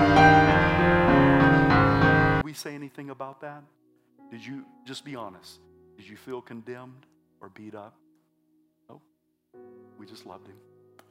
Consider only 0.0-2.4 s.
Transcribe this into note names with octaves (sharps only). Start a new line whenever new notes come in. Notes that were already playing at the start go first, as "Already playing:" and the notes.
Already playing: G2 D#3 F5
D#3 G5
F2
F3
C#3
D#3
G#2
D#3